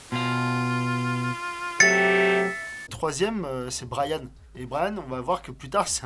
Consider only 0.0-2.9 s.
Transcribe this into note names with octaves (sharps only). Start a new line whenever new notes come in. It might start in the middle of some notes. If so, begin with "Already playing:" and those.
B2 F4 F5
C3 F#3 A3 G4 E5 A6 C#7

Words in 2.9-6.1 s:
troisième, euh, c'est Brian. Et Brian, on va voir que plus tard, c'est